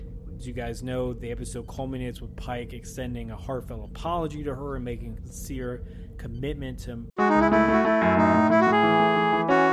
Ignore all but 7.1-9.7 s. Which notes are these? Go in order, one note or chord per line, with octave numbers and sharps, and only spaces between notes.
G#3 F#4
D#4
C#2
E4
A3 E4
A3 F#4
A3 E4
F#2
A2 D#4
A2
A2 E4
F#4
A2
G#4
E3
A3
E3
E3
C#4 F#4